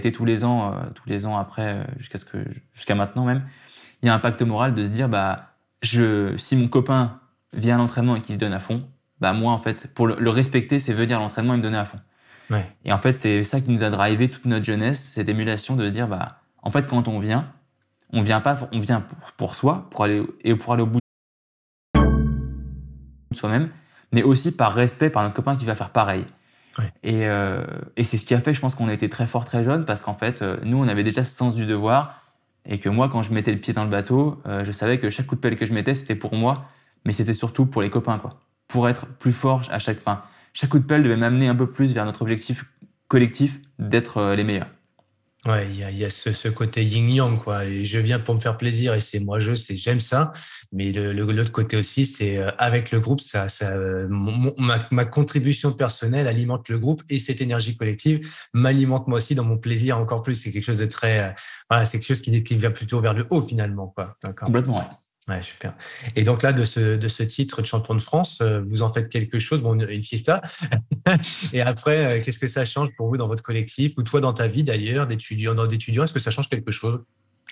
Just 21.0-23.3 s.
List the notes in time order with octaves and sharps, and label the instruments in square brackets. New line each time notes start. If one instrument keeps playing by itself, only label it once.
[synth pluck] C2 D3 A3 C#6 G6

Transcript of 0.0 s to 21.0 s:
été tous les ans, euh, tous les ans après, euh, jusqu'à ce que jusqu'à maintenant même, il y a un pacte moral de se dire bah je si mon copain vient à l'entraînement et qu'il se donne à fond, bah moi en fait pour le, respecter c'est venir à l'entraînement et me donner à fond. Ouais. Et en fait c'est ça qui nous a drivé toute notre jeunesse, cette émulation de se dire bah en fait quand on vient, on vient pas, on vient pour, pour soi, pour aller et pour aller au bout